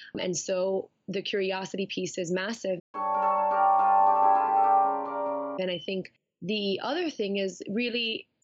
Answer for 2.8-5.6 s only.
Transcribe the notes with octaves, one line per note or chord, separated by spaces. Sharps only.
G2 A4 C#5
G2 A#4
A4 C#5
G2
G4 A#4
G2
G3 F4 A4
C#3
G4
A4
C#3 E4 G4
F4 A4
G3 G4
A4
C#3 G4 A#4
C#3
C#3 A#4 D5
C#3